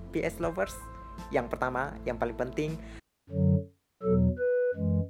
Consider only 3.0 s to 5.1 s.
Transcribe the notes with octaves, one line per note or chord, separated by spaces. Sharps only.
F#2 D3 F#3
E2 B2 F#3 A4
B4
F#2 E3 G#3